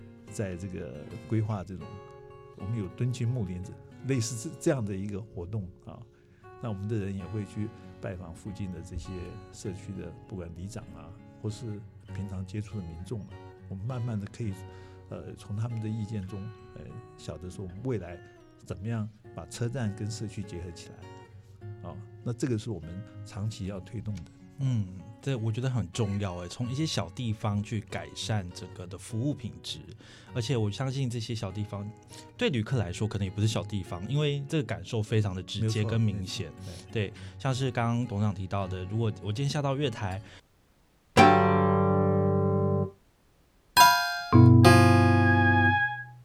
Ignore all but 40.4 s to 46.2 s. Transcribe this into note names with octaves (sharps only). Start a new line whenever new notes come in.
G2 D3 F#3 G3 G5
F5 G#5 B5 G6
G2 B2 B3 E4
F3 G#5